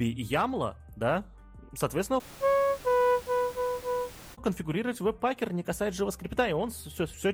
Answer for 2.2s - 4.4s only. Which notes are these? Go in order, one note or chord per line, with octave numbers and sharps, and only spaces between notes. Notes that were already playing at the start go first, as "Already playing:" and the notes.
C#5
B4
B4
B4
B4